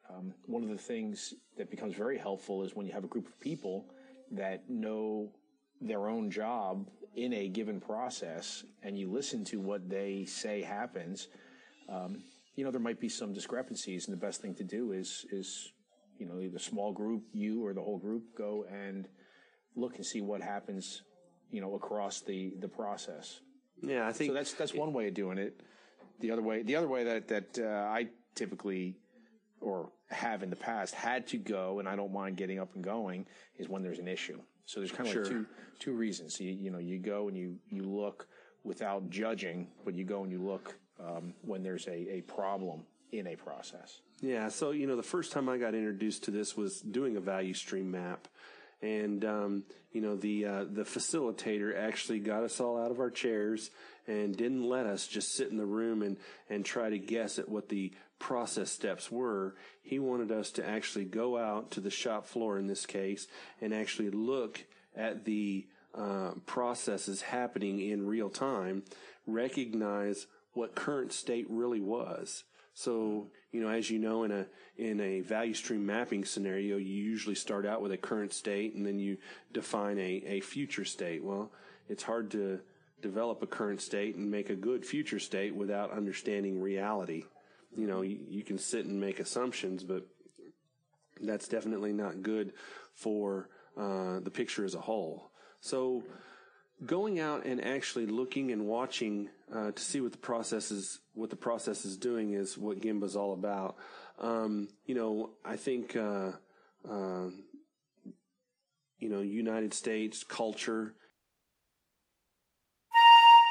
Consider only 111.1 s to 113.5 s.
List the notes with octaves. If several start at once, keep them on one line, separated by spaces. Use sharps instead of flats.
A#5